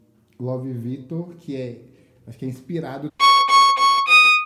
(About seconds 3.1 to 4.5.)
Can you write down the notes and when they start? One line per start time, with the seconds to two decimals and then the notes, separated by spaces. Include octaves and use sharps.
3.21 C#6
3.50 C#6
3.78 C#6
4.08 D#6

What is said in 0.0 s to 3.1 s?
Love Victor, que é. Acho que é inspirado.